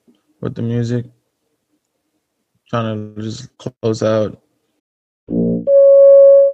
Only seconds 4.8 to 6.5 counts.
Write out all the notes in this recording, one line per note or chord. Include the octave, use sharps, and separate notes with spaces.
A#1
C#5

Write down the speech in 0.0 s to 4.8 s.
with the music trying to just close out